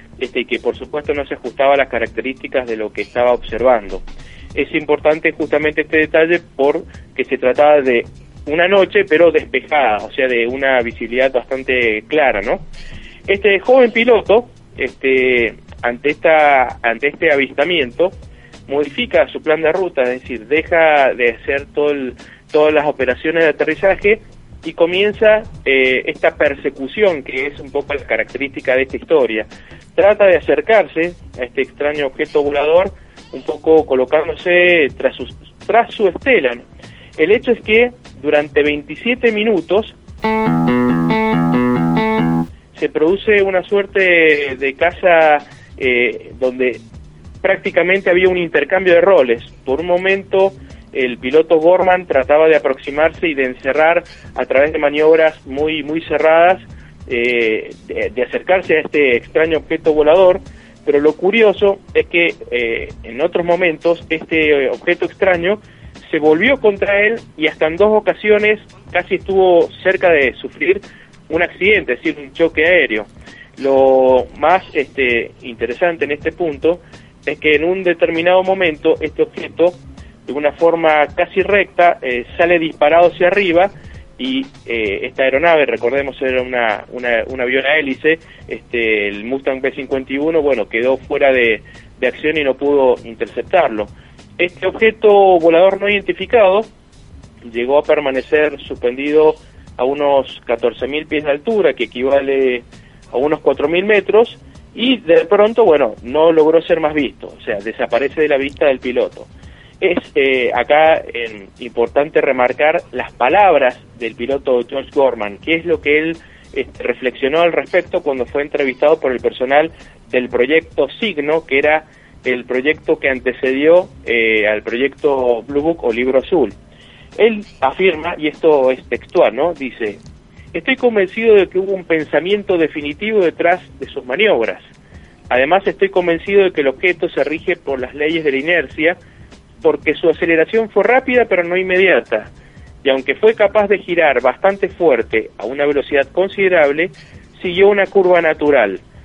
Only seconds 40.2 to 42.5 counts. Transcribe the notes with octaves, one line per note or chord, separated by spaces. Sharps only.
A3
E2
B2
E2
A3
E2
B2
E2
A3
E2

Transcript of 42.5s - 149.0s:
se produce una suerte de casa eh, donde prácticamente había un intercambio de roles. Por un momento el piloto Gorman trataba de aproximarse y de encerrar a través de maniobras muy, muy cerradas, eh, de, acercarse a este extraño objeto volador, pero lo curioso es que eh, en otros momentos este objeto extraño se volvió contra él y hasta en dos ocasiones casi estuvo cerca de sufrir un accidente, es decir, un choque aéreo. Lo más este, interesante en este punto es que en un determinado momento este objeto de una forma casi recta, eh, sale disparado hacia arriba y eh, esta aeronave, recordemos, era una, una, un avión a hélice, este, el Mustang B-51, bueno, quedó fuera de, de acción y no pudo interceptarlo. Este objeto volador no identificado llegó a permanecer suspendido a unos 14.000 pies de altura, que equivale a unos 4.000 metros, y de pronto, bueno, no logró ser más visto, o sea, desaparece de la vista del piloto. Es eh, acá importante remarcar las palabras del piloto George Gorman, que es lo que él este, reflexionó al respecto cuando fue entrevistado por el personal del proyecto Signo, que era el proyecto que antecedió eh, al proyecto Blue Book o Libro Azul. Él afirma, y esto es textual, ¿no? Dice, estoy convencido de que hubo un pensamiento definitivo detrás de sus maniobras. Además, estoy convencido de que el objeto se rige por las leyes de la inercia porque su aceleración fue rápida pero no inmediata, y aunque fue capaz de girar bastante fuerte a una velocidad considerable, siguió una curva natural.